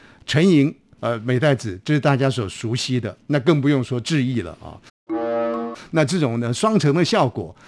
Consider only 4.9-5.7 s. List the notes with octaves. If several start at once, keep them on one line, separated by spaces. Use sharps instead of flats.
A#2 E4
C#6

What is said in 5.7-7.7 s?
那这种呢，双层的效果，